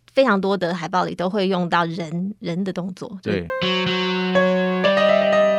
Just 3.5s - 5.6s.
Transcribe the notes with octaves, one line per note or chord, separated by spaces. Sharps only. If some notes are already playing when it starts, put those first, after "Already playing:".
Already playing: C5
F#3
F#3
C#5
G3 D5
D#5
E5
D#5
D#5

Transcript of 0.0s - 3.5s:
非常多的海报里都会用到人人的动作，对。